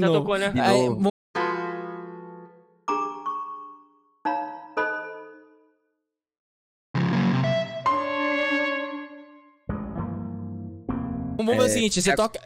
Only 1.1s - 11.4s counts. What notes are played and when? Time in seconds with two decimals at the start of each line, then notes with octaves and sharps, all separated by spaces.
1.35 F3 G#3 F4 F#4 A4 B4
2.88 D4 G4 G#4 A#5 C6 D6
3.26 C#6
4.25 D#4 C#5 F5 A#5 B5
4.77 D#4 A4 C5 D#5 B5
6.95 C#3 F3
7.13 F#3 A#3
7.32 C3
7.44 E5
7.86 D4 C#5 C6
9.69 A1 G2 G#3
9.97 G2 E3 F3 A#3
10.89 F1 D#2 A#3 C4